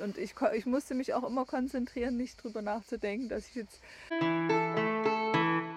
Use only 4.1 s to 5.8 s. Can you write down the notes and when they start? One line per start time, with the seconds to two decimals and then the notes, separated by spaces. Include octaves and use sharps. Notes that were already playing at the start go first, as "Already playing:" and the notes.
Already playing: E4
4.21 E3
4.49 A4
4.77 A3
5.05 A4
5.34 E3